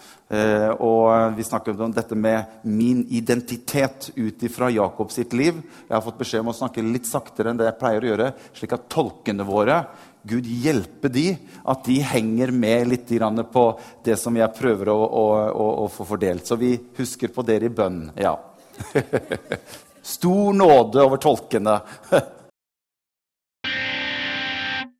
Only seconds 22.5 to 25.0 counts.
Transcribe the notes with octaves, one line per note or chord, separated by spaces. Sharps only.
C4 D4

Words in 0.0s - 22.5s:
Eh, og vi snakket om dette med min identitet ut ifra Jakob sitt liv. Jeg har fått beskjed om å snakke litt saktere enn det jeg pleier å gjøre, slik at tolkene våre Gud hjelpe de, at de henger med litt på det som jeg prøver å, å, å, å få fordelt. Så vi husker på dere i bønn. Ja. Stor nåde over tolkene.